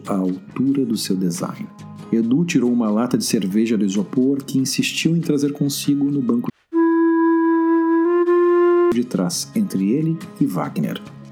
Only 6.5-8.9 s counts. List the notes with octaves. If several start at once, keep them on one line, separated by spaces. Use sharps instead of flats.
E4
F4
F4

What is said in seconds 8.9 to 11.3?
de trás, entre ele e Wagner.